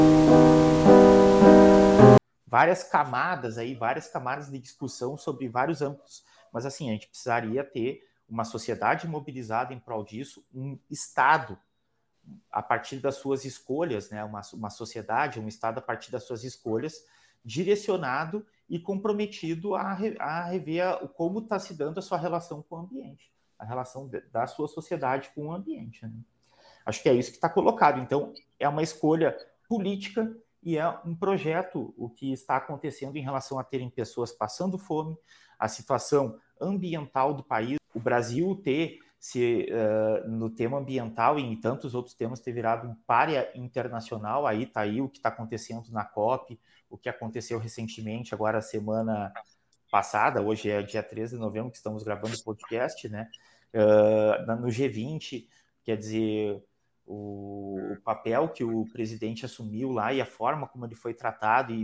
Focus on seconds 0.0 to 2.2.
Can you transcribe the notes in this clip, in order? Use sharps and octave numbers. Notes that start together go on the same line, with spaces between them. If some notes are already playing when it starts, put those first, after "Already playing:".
Already playing: D#3 B3 D#4 G4
D#3 B3 D#4 G4
G3 B3 D#4
G3 B3 D#4
B2 G#3 C4 G4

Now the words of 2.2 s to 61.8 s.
várias camadas aí, várias camadas de discussão sobre vários âmbitos. Mas assim, a gente precisaria ter uma sociedade mobilizada em prol disso, um Estado a partir das suas escolhas, né? uma, uma sociedade, um Estado a partir das suas escolhas, direcionado e comprometido a, a rever como está se dando a sua relação com o ambiente, a relação de, da sua sociedade com o ambiente. Né? Acho que é isso que está colocado. Então, é uma escolha política e é um projeto o que está acontecendo em relação a terem pessoas passando fome, a situação ambiental do país, o Brasil ter se uh, no tema ambiental e em tantos outros temas ter virado um párea internacional, aí está aí o que está acontecendo na COP, o que aconteceu recentemente, agora semana passada, hoje é dia 13 de novembro que estamos gravando o podcast, né? Uh, no G20, quer dizer, o, papel que o presidente assumiu lá e a forma como ele foi tratado e